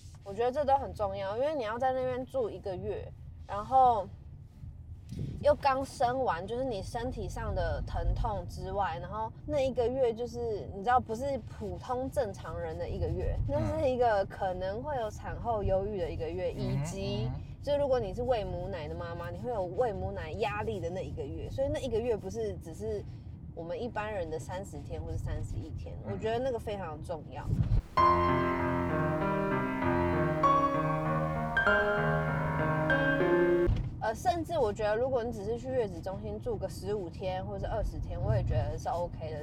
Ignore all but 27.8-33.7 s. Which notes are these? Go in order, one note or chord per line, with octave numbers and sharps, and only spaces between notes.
F2 C6
C3
F2
D#3
G3
C3
F2
D#3
C#4 C#6
D#3
D#2
A#3
G6
G#3 F6
D#2
F1
D#3
C#4 G6
F3